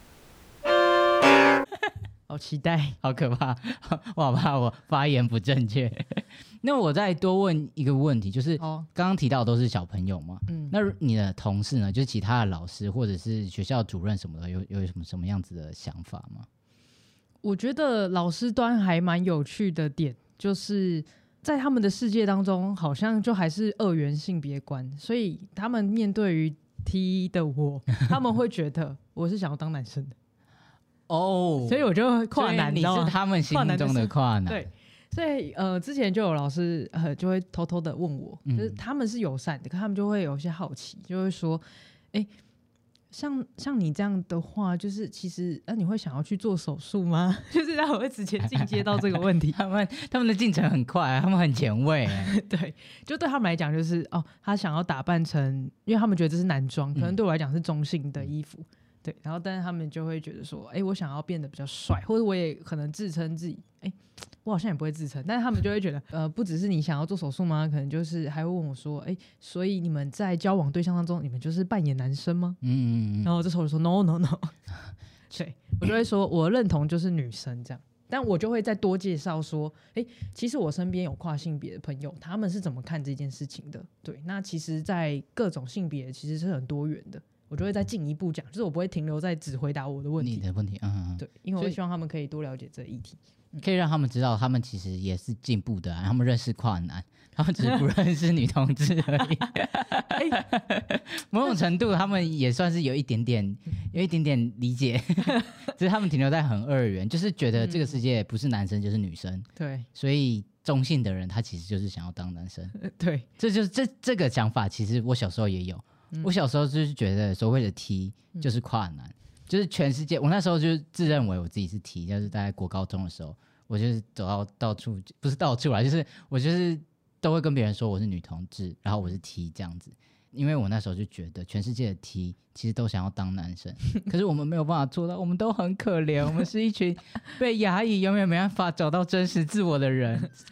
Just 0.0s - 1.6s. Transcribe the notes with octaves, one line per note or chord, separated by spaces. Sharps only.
F4 C5 D5
C3 C#4 A#4 B4